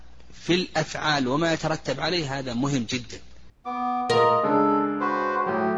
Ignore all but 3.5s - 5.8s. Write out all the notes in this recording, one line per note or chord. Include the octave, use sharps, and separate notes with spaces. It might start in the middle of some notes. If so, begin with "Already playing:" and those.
B3 D6
F4 A#4 D#5
C#3 G#3 D4 A4
F#4 B4 C5
A2 F#3 G4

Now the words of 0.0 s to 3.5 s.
في الأفعال وما يترتب عليه هذا مهم جدا.